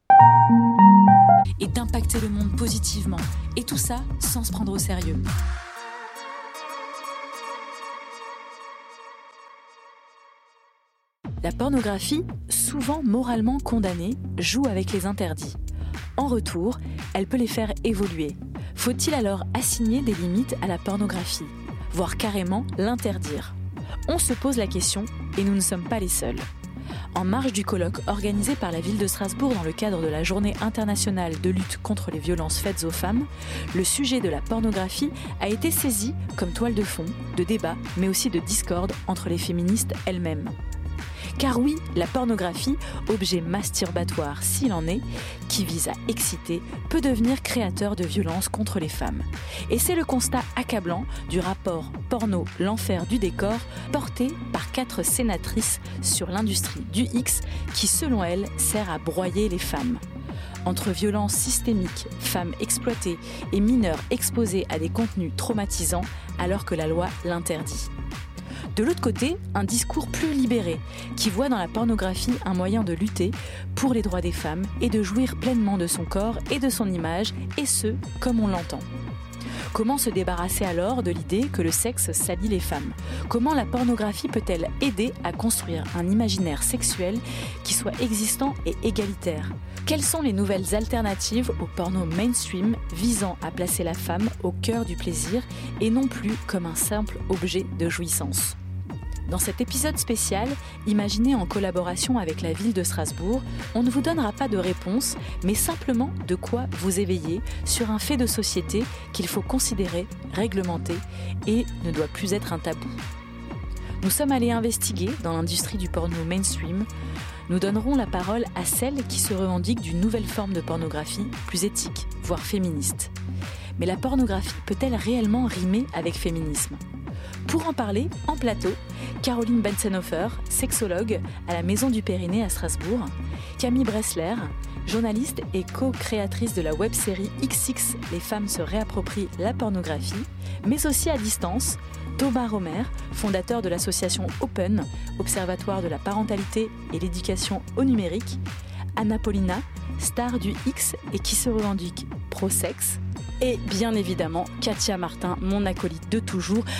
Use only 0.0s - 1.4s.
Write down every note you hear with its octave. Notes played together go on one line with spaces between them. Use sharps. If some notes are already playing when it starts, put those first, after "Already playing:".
G5
A#2 A#5
A#3
G3 A#5
A#2 G5
F5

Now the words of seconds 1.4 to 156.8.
et d'impacter le monde positivement. Et tout ça sans se prendre au sérieux. La pornographie, souvent moralement condamnée, joue avec les interdits. En retour, elle peut les faire évoluer. Faut-il alors assigner des limites à la pornographie, voire carrément l'interdire? On se pose la question et nous ne sommes pas les seuls. En marge du colloque organisé par la ville de Strasbourg dans le cadre de la Journée internationale de lutte contre les violences faites aux femmes, le sujet de la pornographie a été saisi comme toile de fond, de débat, mais aussi de discorde entre les féministes elles-mêmes. Car oui, la pornographie, objet masturbatoire s'il en est, qui vise à exciter, peut devenir créateur de violences contre les femmes. Et c'est le constat accablant du rapport Porno, l'enfer du décor, porté par quatre sénatrices sur l'industrie du X, qui selon elles sert à broyer les femmes entre violences systémiques, femmes exploitées et mineurs exposés à des contenus traumatisants alors que la loi l'interdit. De l'autre côté, un discours plus libéré, qui voit dans la pornographie un moyen de lutter pour les droits des femmes et de jouir pleinement de son corps et de son image, et ce, comme on l'entend. Comment se débarrasser alors de l'idée que le sexe salit les femmes? Comment la pornographie peut-elle aider à construire un imaginaire sexuel qui soit existant et égalitaire? Quelles sont les nouvelles alternatives au porno mainstream visant à placer la femme au cœur du plaisir et non plus comme un simple objet de jouissance? Dans cet épisode spécial, imaginé en collaboration avec la ville de Strasbourg, on ne vous donnera pas de réponse, mais simplement de quoi vous éveiller sur un fait de société qu'il faut considérer, réglementer et ne doit plus être un tabou. Nous sommes allés investiguer dans l'industrie du porno mainstream. Nous donnerons la parole à celles qui se revendiquent d'une nouvelle forme de pornographie, plus éthique, voire féministe. Mais la pornographie peut-elle réellement rimer avec féminisme? Pour en parler, en plateau, Caroline Bensenhofer, sexologue à la Maison du Périnée à Strasbourg, Camille Bressler, journaliste et co-créatrice de la web-série XX Les femmes se réapproprient la pornographie, mais aussi à distance, Thomas Romer, fondateur de l'association Open, Observatoire de la parentalité et l'éducation au numérique, Anna Paulina, star du X et qui se revendique pro-sexe, et bien évidemment Katia Martin, mon acolyte de toujours,